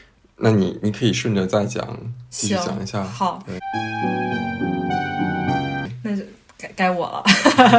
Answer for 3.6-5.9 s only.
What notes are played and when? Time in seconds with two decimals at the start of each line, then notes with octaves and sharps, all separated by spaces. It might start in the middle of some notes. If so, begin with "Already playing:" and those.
Already playing: G5
3.72 A2 G#5
4.02 F#3 B3 D4
4.31 F#1 G5
4.60 E2 C#3 F#3
4.89 G1 F#5
5.19 F#2 D#3
5.47 C#2 G5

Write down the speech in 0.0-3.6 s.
那你你可以顺着再讲，继续讲一下，好，